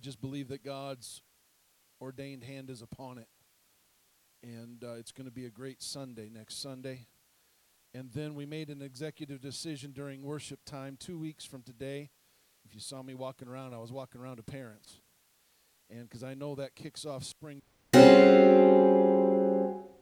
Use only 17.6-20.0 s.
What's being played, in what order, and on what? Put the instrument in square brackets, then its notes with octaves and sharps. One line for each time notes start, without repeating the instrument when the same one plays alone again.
[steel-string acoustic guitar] G3 C4 C#4 F4 F#4 G#4